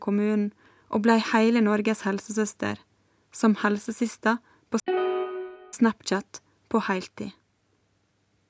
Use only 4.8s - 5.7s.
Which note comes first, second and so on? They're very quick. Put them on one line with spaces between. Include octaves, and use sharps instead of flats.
F#4 G#4 D#5